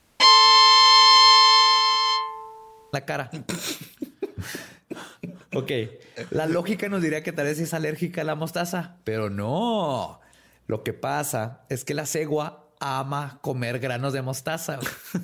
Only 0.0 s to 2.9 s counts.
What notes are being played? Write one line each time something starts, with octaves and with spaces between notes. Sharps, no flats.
A4 C6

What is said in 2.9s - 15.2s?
la cara. Ok, la lógica nos diría que tal vez es alérgica a la mostaza, pero no. Lo que pasa es que la cegua ama comer granos de mostaza